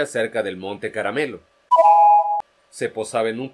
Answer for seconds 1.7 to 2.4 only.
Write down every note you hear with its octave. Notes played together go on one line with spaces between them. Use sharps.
B5
E5
G#5